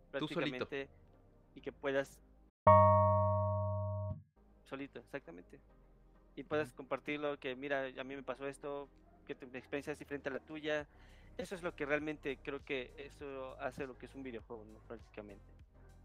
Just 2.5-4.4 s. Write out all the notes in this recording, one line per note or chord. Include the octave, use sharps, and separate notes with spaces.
G2 D#5 A#5 C#6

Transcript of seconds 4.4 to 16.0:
solito, exactamente. Y puedas compartirlo, que mira, a mí me pasó esto, que tu experiencia es diferente a la tuya. Eso es lo que realmente creo que eso hace lo que es un videojuego, ¿no? Prácticamente.